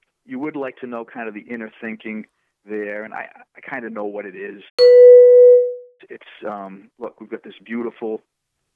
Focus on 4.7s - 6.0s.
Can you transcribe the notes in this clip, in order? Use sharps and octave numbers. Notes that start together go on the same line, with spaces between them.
B4